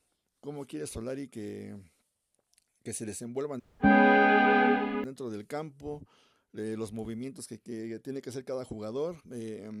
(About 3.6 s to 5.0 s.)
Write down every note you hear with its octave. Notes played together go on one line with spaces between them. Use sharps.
G#3 B3 C#4 G#4 G5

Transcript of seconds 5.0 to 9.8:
dentro del campo, eh, los movimientos que, tiene que hacer cada jugador. Eh,